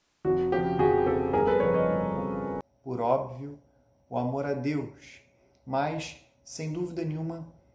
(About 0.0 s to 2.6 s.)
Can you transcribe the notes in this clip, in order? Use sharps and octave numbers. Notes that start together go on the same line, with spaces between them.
F1 F#4
F2 C#3 F3 G4
F1 F#4 G#4
F2 C#3 F3 G4 A4
G1 G#4 A#4
A4 B4
F2 C#3 F3 B4 C#5
C#5 D#5
G1
F2 C#3 F3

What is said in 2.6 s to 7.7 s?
por óbvio, o amor a Deus. Mas, sem dúvida nenhuma,